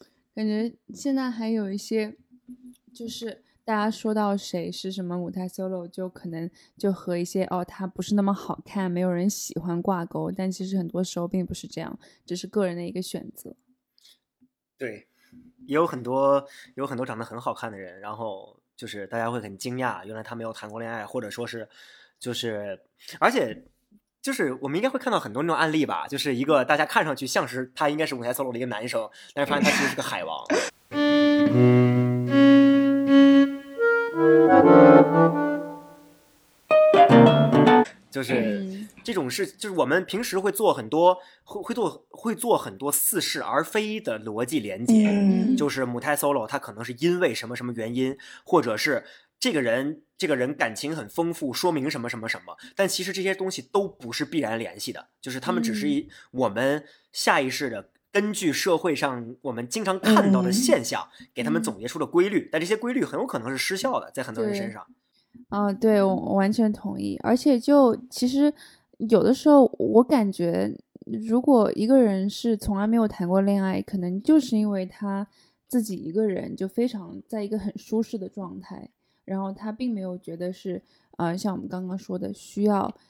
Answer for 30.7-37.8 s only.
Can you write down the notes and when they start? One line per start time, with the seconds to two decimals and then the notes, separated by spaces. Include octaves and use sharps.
30.94 D4
31.50 B2
32.29 C#4
33.08 C#4
33.79 A#4
34.14 D#3 E4
34.48 G#2 C4 C#4 E4 C#5 F#5
34.61 D#3 F3 C#4 D4 F4 A4
35.09 E3 D4
35.31 D4
36.71 D#5
36.94 G4 D5 D#5 F5
37.09 C2 C3 D#3 A#3 D5
37.26 D2 E5
37.52 B2 D3
37.66 B3 A4 F#5 A5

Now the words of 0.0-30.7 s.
感觉现在还有一些，就是大家说到谁是什么舞台 solo，就可能就和一些哦他不是那么好看，没有人喜欢挂钩，但其实很多时候并不是这样，只是个人的一个选择。对，也有很多有很多长得很好看的人，然后就是大家会很惊讶，原来他没有谈过恋爱，或者说是就是，而且 就是我们应该会看到很多那种案例吧，就是一个大家看上去像是他应该是舞台 solo 的一个男生，但是发现他其实是个海王，